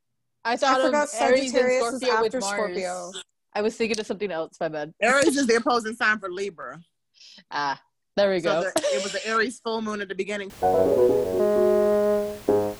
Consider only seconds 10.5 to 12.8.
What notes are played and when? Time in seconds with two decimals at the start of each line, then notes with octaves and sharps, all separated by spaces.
10.62 F#2 C#5 F#5
10.73 B4 E5
10.78 F#2
10.85 G#4 C#5
10.93 B2 F#4 B4
11.09 B2 G#4
11.24 F#2
11.33 F#4
11.39 G#3
11.56 F#4
12.48 G#2 G#4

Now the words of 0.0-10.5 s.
I thought I forgot of Aries and Sagittarius is Scorpio with after Mars. Scorpio. I was thinking of something else. My bad. Aries is the opposing sign for Libra. Ah, there we So go. the, it was the Aries full moon at the beginning.